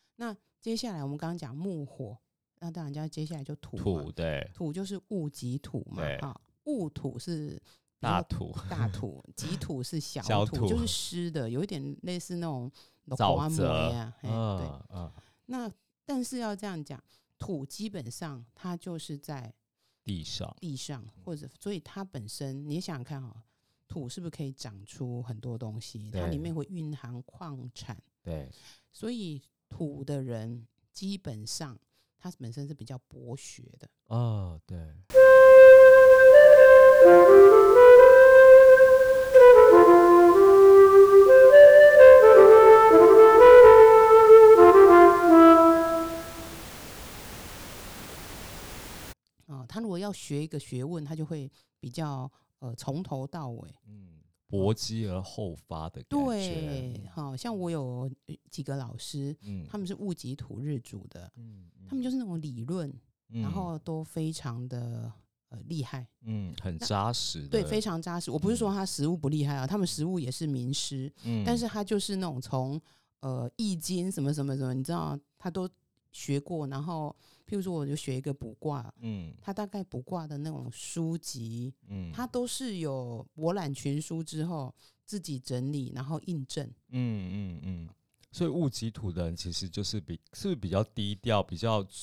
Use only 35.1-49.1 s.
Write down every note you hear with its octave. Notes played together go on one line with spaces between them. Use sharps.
C5
C5
D5
D5
C5
F4
G4
A4
B4
C5
C5
B4
A4
F4
F4
G4
C5
D5
D5
C5
A4
G4
A4
E4
F4
G4
A4
B4
A4
F4
G4
F4
E4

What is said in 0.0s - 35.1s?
那接下来我们刚刚讲木火，那当然家接下来就土土对土就是戊己土嘛对，啊，戊土是大土 大土，己土是小小土就是湿的，有一点类似那种沼泽呀，对。嗯嗯，那但是要这样讲，土基本上它就是在地上地上，或者所以它本身，你想想看哈，土是不是可以长出很多东西？它里面会蕴含矿产，对所以土的人基本上他本身是比较博学的。哦对，